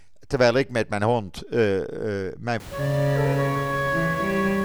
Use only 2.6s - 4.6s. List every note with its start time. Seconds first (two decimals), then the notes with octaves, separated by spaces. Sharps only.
2.71 C#5
2.79 C#3 D5
3.16 A4
3.26 B4
3.37 C#5
3.94 E3
4.23 G3